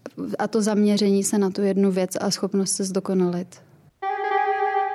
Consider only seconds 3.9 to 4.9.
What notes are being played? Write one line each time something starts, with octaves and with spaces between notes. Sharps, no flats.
G4
G#4
G4
G#4
G4
G#4
G4
G#4
G4
G#4
G4